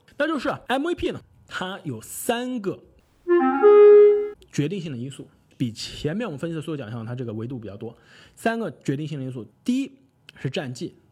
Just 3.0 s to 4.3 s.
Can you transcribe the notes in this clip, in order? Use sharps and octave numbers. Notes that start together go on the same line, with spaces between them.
F4
C4
C#4
G#4